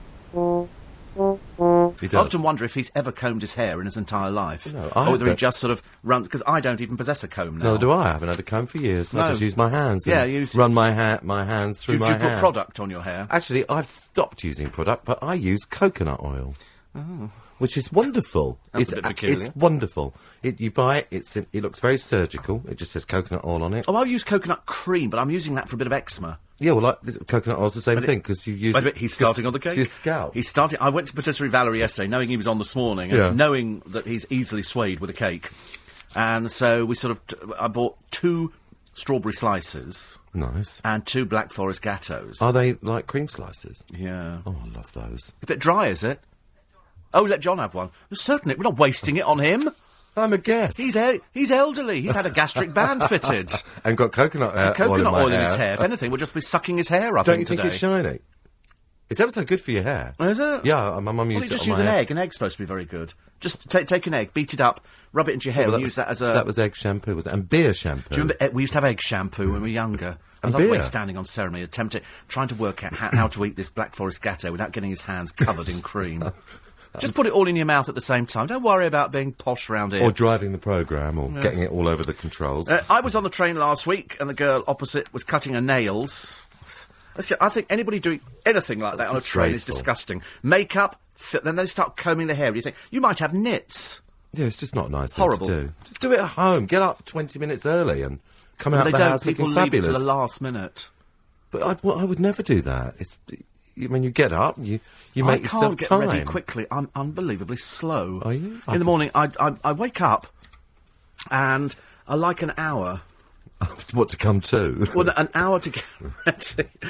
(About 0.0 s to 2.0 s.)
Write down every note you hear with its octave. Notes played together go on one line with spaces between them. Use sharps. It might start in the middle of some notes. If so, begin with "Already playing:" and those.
F3
G3
F3